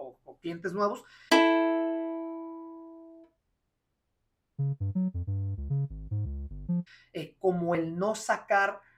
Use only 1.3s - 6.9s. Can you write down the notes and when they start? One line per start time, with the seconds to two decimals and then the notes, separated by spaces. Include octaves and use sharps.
1.31 E4 A4
4.58 C#3
4.80 G2
4.95 F#3
5.14 F2
5.27 G2
5.57 C#2
5.70 C#3
5.90 G#1
6.11 G#2
6.25 C#2
6.50 G1
6.68 F3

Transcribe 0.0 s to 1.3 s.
clientes nuevos,